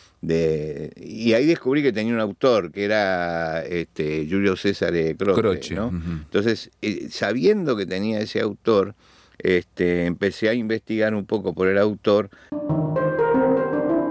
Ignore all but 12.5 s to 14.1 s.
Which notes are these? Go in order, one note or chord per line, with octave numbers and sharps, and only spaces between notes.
D4
D#3
C5
A#4
C4
C5
D4
E4